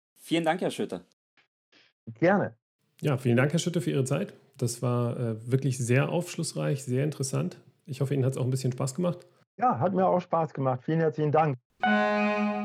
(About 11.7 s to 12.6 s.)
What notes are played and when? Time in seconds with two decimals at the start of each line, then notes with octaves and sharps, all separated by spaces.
11.83 G#3 F#5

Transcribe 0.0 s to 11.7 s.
Vielen Dank, Herr Schütte. Gerne. Ja, vielen Dank, Herr Schütte, für Ihre Zeit. Das war äh, wirklich sehr aufschlussreich, sehr interessant. Ich hoffe, Ihnen hat es auch ein bisschen Spaß gemacht. Ja, hat mir auch Spaß gemacht. Vielen herzlichen Dank.